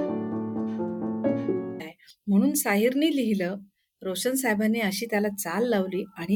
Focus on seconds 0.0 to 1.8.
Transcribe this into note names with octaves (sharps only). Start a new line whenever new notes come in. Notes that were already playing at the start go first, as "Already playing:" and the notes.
Already playing: F#3 D4 D5
A2
A2
A2
F3
A2
A#2 C#4 C#5
F#3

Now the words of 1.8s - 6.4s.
आहे. म्हणून साहिरने लिहिलं रोशन साहेबांनी अशी त्याला चाल लावली आणि